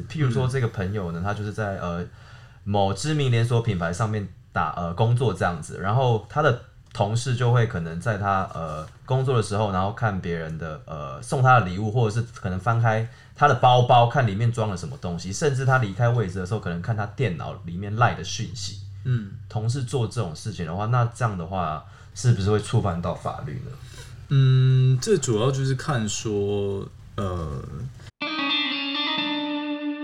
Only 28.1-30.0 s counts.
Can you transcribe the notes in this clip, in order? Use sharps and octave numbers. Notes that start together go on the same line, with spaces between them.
D4
D#4
C#4
D4
C4
C#4
D4
D#4
D4